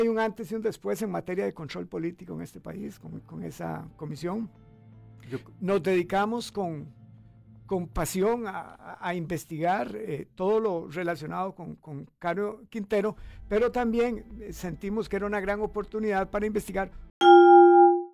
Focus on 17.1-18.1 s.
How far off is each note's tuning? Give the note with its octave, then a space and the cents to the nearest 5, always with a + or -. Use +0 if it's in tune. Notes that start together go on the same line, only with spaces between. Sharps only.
F4 +0 G5 +40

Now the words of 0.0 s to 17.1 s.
hay un antes y un después en materia de control político en este país con, con esa comisión. Nos dedicamos con, con pasión a, investigar eh, todo lo relacionado con, Caro Quintero, pero también eh, sentimos que era una gran oportunidad para investigar